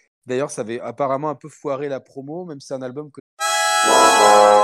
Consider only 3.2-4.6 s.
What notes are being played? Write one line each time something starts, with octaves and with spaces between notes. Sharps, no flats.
F#4 E5 G#5
C2 A2 C#3
G#2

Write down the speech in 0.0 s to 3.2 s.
d'ailleurs, ça avait apparemment un peu foiré la promo, même si c'est un album que